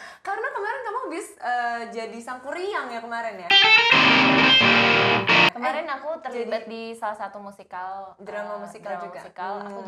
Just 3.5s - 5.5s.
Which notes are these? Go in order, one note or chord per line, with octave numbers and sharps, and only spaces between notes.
G4
A4
A#4
C3 D#3 G3 A#3 C5
A#4
A#4
C5
A#2 G3 A#3
D3 F3 A3 A#4